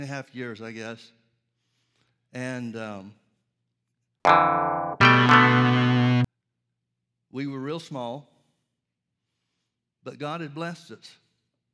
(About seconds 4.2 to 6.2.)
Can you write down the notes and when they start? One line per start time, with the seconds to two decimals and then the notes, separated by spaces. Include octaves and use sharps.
4.25 F2 D3 E3
5.01 B2 G3 A3 G5
5.29 D3 A3 B3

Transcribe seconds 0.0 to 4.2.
and a half years, I guess. And um,